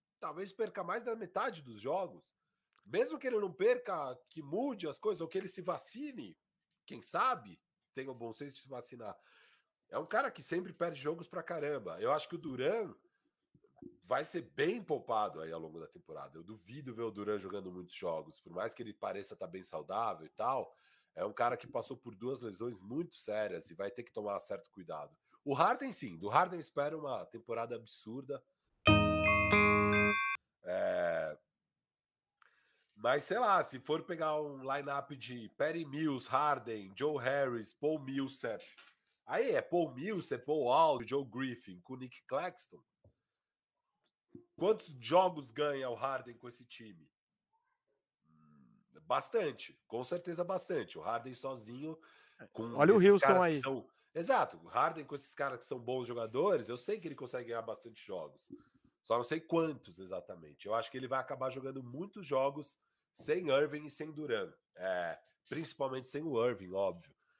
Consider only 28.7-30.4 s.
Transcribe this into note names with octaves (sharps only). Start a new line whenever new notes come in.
E2 G#2 D#4 D#5 E7
C#6 C7 D#7
G#3 C7 D7 D#7
G6 C7 D#7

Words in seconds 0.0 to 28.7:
talvez perca mais da metade dos jogos. Mesmo que ele não perca, que mude as coisas, ou que ele se vacine, quem sabe tenha o bom senso de se vacinar. É um cara que sempre perde jogos pra caramba. Eu acho que o Duran vai ser bem poupado aí ao longo da temporada. Eu duvido ver o Duran jogando muitos jogos, por mais que ele pareça estar bem saudável e tal. É um cara que passou por duas lesões muito sérias e vai ter que tomar certo cuidado. O Harden, sim, do Harden espera uma temporada absurda.